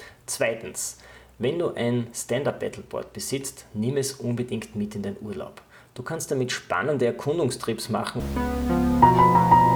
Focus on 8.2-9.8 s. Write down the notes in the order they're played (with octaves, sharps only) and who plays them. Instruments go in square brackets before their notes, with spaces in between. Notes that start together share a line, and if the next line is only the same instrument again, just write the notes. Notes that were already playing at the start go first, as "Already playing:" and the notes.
Already playing: [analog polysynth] C#2
B3
F3
[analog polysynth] B2 [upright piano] A#5
[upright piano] B5
[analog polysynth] B2 [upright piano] A#5
[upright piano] A#5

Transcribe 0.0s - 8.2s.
Zweitens, wenn du ein Stand-Up Battleboard besitzt, nimm es unbedingt mit in den Urlaub. Du kannst damit spannende Erkundungstrips machen